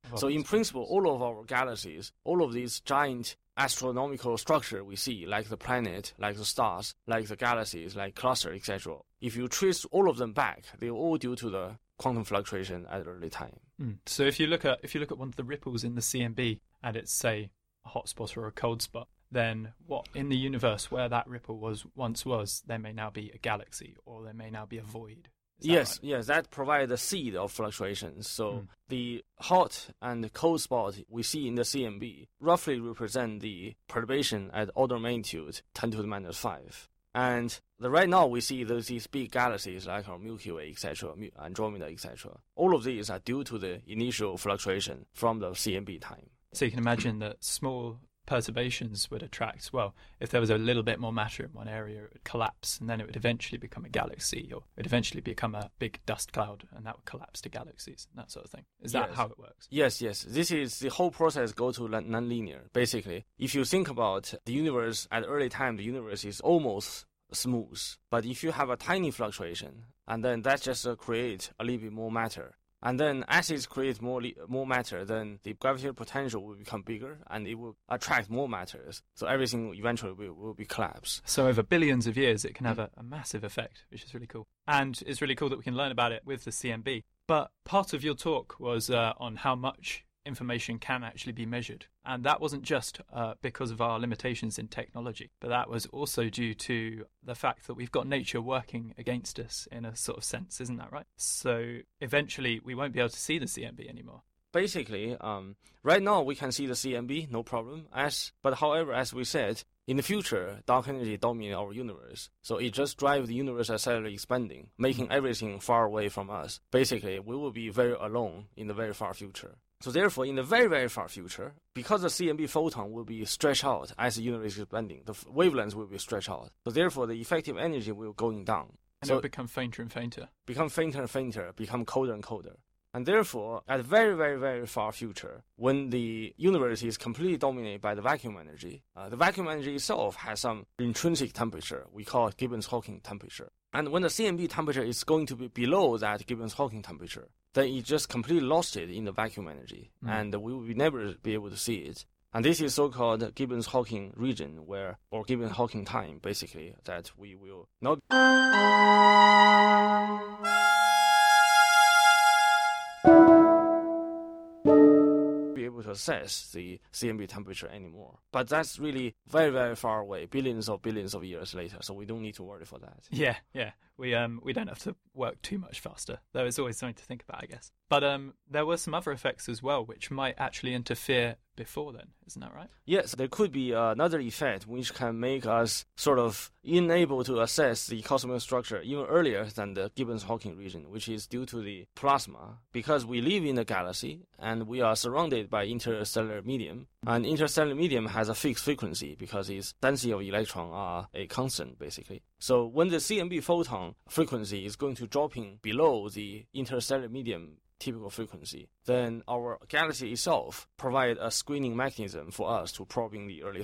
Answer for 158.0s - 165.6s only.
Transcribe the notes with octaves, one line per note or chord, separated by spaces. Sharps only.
C4 G6
G#3 B5
F5 G#5 F6
E4 D5 F#5
E4
D4 A4 D#5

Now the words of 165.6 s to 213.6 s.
be able to assess the CMB temperature anymore. But that's really very, very far away, billions of billions of years later. So we don't need to worry for that. Yeah, yeah. We um we don't have to work too much faster. There is always something to think about, I guess. But um there were some other effects as well which might actually interfere before then, isn't that right? Yes, there could be another effect which can make us sort of unable to assess the cosmic structure even earlier than the Gibbons-Hawking region, which is due to the plasma. Because we live in a galaxy and we are surrounded by interstellar medium, and interstellar medium has a fixed frequency because its density of electron are a constant, basically. So when the CMB photon frequency is going to dropping below the interstellar medium typical frequency, then our galaxy itself provide a screening mechanism for us to probing the early